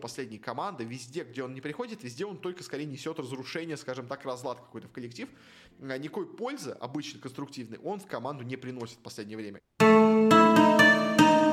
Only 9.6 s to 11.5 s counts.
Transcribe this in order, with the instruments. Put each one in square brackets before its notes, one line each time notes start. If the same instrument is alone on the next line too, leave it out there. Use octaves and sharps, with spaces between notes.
[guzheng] A3
E4
D#4
D5
D#4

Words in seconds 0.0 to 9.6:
последние команды, везде, где он не приходит, везде он только скорее несет разрушение, скажем так, разлад какой-то в коллектив. А никакой пользы, обычно конструктивной, он в команду не приносит в последнее время.